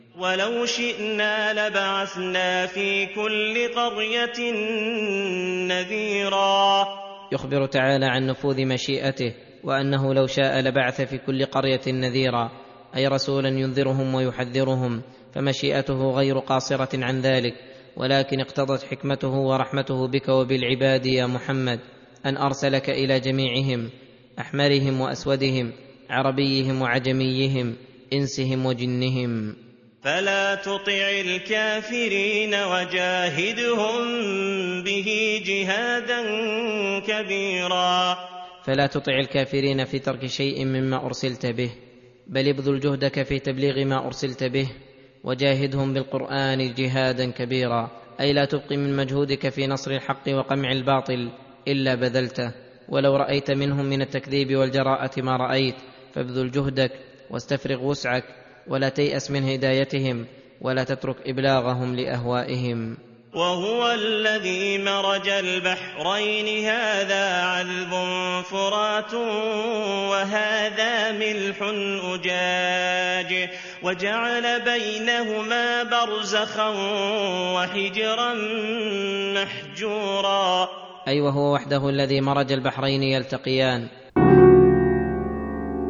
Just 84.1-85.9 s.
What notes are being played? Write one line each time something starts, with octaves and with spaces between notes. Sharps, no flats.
D2 C#3 F3 F#4
G4
F#4